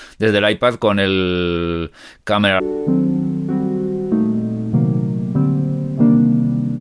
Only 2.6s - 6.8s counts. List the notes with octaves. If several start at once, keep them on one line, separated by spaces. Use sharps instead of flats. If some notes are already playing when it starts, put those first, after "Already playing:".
Already playing: G3 D4 F#4 A4
D#3 F#3 C4
G3 C4 F#4
A#2 A3 D#4
C3 D#3 F#3 A#3
D3 G3 C4
C3 D#3 G3 A#3 D4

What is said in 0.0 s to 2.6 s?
desde el iPad, con el Camera